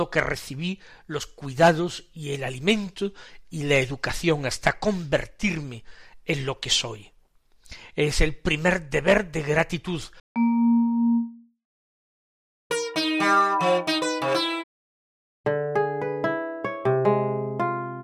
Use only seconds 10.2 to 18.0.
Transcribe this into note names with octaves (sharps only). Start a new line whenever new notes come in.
A#3
A#4
D#4
G3
F3
D#4
B4
C3
E4
D3
G#4
B4
E4
C#5
C3
G#3
F4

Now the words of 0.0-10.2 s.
lo que recibí, los cuidados y el alimento y la educación hasta convertirme en lo que soy. Es el primer deber de gratitud